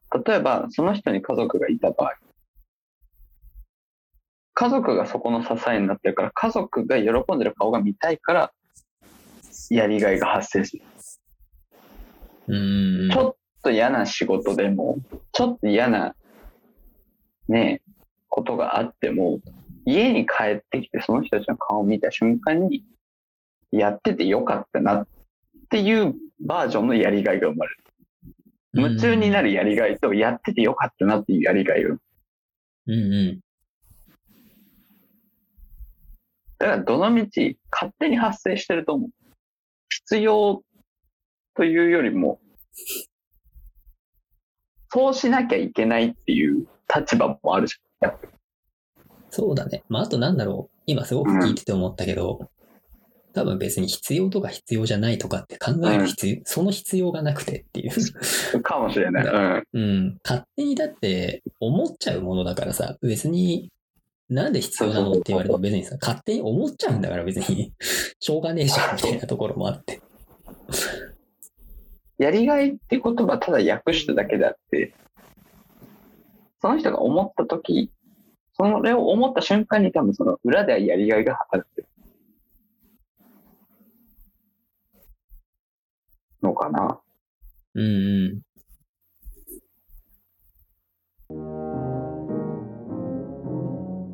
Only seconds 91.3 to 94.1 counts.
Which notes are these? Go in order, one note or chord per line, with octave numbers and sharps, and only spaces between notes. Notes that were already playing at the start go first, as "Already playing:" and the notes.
Already playing: D#2 D#3
F2 C3 F3
D#2 A#2 D#3 G#3 D#4 F#4 A#4
A#2
C2 G#2 C3 F3 C4
C#2 C#3
F2 C3 D#3 F3 F#3
F#2 F#3